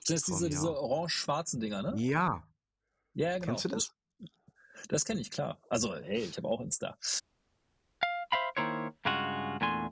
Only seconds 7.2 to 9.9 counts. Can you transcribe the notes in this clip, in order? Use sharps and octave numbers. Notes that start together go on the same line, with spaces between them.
F5
C5 E5 F5 B5
D#3 G3 A#3 E4 C5 C#5
G2 C#3 G#3 F4 F#4
E2 A#2 A3 D4 G#5 C6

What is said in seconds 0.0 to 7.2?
Das sind diese, diese orange-schwarzen Dinger, ne? Ja. Ja, genau. Kennst du das? Das kenne ich, klar. Also, hey, ich habe auch Insta.